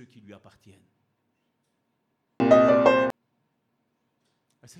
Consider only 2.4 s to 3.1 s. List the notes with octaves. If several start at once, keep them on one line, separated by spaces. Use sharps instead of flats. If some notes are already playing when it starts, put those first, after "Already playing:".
Already playing: C2 A#2
D#5
D5
C5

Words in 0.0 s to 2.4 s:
qui lui appartiennent.